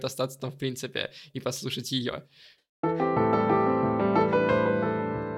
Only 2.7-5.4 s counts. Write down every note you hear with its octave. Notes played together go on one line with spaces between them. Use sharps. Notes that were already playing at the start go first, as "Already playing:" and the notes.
E3 A4
C4 G4
A2 A4
G3 A4
E3 G4
C4
A2
G3
E3 A4
D4 B4
A2 C5
G3 B4
E3 A4
D4
A2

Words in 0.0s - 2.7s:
остаться там в принципе и послушать ее.